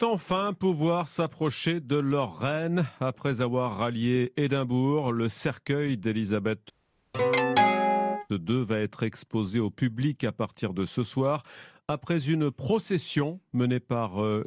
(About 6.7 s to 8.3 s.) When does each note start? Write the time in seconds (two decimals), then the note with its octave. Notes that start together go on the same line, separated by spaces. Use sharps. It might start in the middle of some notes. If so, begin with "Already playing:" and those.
7.14 C3 B3
7.33 A5 C6
7.57 F#3 G#3 G#4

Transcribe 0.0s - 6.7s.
enfin pouvoir s'approcher de leur reine. Après avoir rallié Édimbourg, le cercueil d'Élisabeth